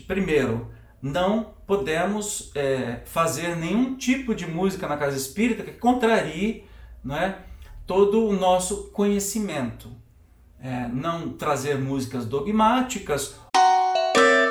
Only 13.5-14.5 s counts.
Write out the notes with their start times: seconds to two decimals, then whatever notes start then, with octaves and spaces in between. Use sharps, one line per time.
13.54 F#4 G5 A#5 C6
13.95 E5 F#5
14.15 C4 A#4 C#5 D5 E5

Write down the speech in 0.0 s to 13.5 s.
primeiro, não podemos é, fazer nenhum tipo de música na casa espírita que contrarie não é, todo o nosso conhecimento. É, não trazer músicas dogmáticas,